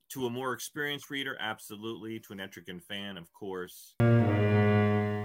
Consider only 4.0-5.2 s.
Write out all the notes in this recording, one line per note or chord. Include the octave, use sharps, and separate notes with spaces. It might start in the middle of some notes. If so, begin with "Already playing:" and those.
Already playing: A#2
G#2